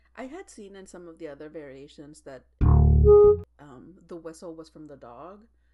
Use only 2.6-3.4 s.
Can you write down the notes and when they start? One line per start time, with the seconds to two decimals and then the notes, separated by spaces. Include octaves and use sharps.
2.61 D1
3.05 G#4
3.24 F2